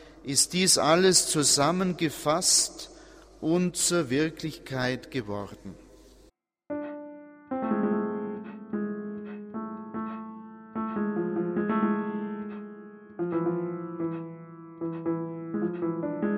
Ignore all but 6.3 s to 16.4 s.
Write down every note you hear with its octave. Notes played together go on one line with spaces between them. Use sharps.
D4
C4
A3
G#3
G#3
A3
G#3
A3
A3
A3
G#3
F3
F3
G#3
A3
G#3
F3
E3
F3
E3
E3
E3
G#3
F3
E3
D4
G#3